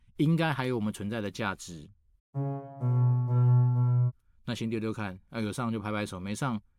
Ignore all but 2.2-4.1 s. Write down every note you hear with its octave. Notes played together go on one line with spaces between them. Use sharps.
C#3
B2
B2
B2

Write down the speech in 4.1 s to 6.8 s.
那先丢丢看，啊，有上就拍拍手，没上